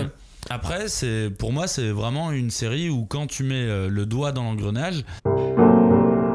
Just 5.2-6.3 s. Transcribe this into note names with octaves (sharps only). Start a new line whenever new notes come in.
C2
A#2 F#3 A3 C4
C2